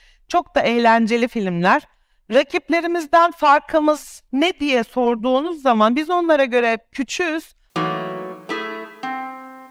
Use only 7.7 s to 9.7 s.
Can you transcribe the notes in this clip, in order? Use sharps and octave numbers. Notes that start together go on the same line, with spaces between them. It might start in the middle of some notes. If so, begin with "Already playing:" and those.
E3 F#3 A3 A#3 D#4
A3 E4 G#4
C4